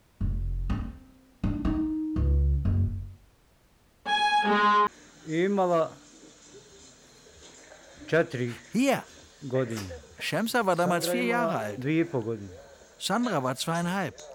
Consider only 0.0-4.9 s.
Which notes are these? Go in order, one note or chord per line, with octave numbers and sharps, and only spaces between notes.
F1
C4
D4
D#4
C#2
F#1
G#5
G#3